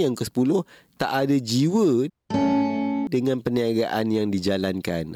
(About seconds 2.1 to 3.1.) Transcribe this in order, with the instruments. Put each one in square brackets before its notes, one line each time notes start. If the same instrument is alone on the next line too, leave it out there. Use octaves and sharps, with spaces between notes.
[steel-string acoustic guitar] A3 C#4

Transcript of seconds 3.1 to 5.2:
dengan perniagaan yang dijalankan.